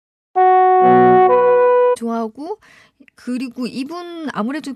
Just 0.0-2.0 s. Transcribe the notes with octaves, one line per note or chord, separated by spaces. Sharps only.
F#4
B2 F#3 B3
B4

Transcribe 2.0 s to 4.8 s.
좋아하고, 그리고 이분 아무래도